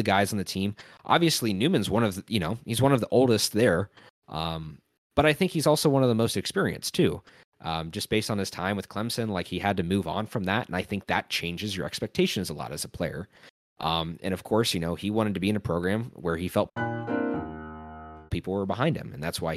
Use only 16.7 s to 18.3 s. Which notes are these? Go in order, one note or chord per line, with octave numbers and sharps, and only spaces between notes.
A#2 D#3 B5 F#6
A#3 C4 D4 E4
D#2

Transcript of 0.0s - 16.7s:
guys on the team, obviously Newman's one of the, you know he's one of the oldest there, um, but I think he's also one of the most experienced too. Um, just based on his time with Clemson, like he had to move on from that, and I think that changes your expectations a lot as a player. Um, and of course, you know he wanted to be in a program where he felt